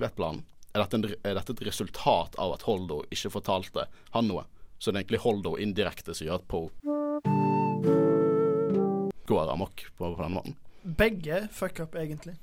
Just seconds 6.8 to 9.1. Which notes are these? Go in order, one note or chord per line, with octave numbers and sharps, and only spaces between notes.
D4
A#2 D3 G3 A5
E3 C#4 A4
G3 G4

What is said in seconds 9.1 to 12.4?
går amok på, på den måten. Begge fuck up, egentlig.